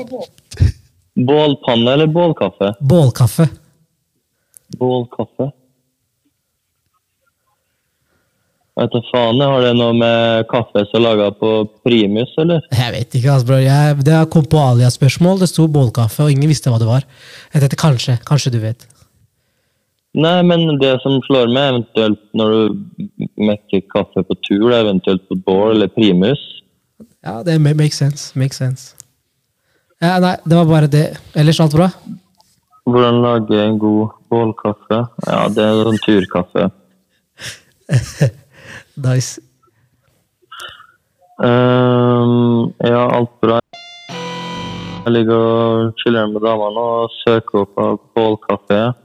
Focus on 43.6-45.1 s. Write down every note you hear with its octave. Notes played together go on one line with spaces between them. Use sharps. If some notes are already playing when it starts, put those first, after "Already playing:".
F5
C3 F3 B4 G5
D#1 G#1